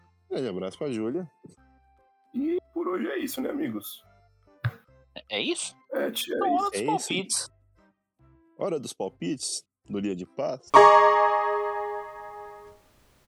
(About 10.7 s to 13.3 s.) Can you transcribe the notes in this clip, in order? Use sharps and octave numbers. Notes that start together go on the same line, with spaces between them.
G#4 D#5 A#5 C#6 D6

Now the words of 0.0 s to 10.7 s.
Um grande abraço pra Júlia. E por hoje é isso, né, amigos? É isso? É, tia, Então, é hora isso. dos é isso. palpites. Hora dos palpites do Linha de Paz.